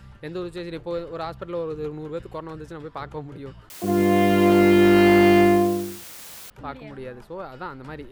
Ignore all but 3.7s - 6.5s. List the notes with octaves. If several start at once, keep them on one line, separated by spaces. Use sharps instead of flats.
G2 F4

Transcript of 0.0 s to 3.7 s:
எந்த ஒரு சுச்சுவேஷன் இப்போ ஒரு ஹாஸ்பிட்டலில் ஒரு நூறு பேருக்கு கொரோனா வந்துச்சு நம்ம போய் பார்க்க முடியும்.